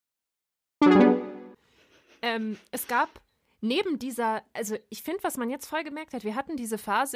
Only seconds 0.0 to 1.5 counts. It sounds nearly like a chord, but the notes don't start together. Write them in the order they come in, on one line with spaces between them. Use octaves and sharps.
D4 F#3 G#4 G3 B3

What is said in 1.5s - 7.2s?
Ähm, es gab neben dieser, also ich finde, was man jetzt voll gemerkt hat, wir hatten diese Phase,